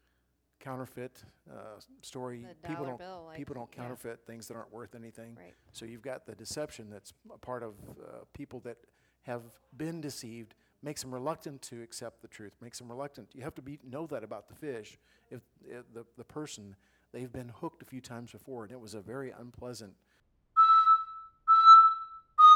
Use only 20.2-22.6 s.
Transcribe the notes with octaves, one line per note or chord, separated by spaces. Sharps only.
E6
E6
D#6